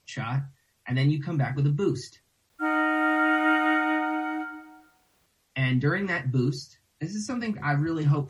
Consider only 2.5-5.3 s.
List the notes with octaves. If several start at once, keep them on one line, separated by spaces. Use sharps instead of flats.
D#4 F#5 F6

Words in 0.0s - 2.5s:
shot, and then you come back with a boost.